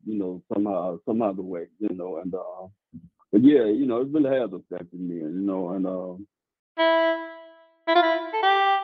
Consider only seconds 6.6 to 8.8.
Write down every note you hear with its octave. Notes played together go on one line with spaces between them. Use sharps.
E4
E4
F4
E4
A4
G4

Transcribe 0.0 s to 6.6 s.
You know, somehow, some other way. You know, and uh, but yeah, you know, it really has affected me. You know, and uh,